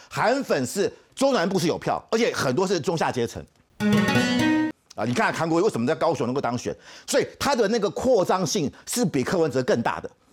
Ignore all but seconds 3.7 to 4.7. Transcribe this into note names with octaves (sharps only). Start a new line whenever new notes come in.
G#3
D#3
F#3
C#4
B3
D#4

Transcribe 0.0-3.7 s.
韩粉是中南部是有票，而且很多是中下阶层